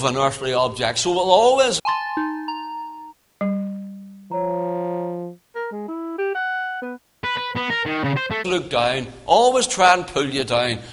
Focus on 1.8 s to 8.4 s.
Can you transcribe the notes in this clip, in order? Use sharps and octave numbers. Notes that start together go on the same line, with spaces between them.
G#5 A5 C6 A6
D#4
A#5
G3
F3 C#5 A#5
A#4
G#3
E4
G4
F#5
B3
B4
B4
B3
A#4
D#3
C#3
C5
A3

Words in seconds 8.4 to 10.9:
look down, always try and pull you down,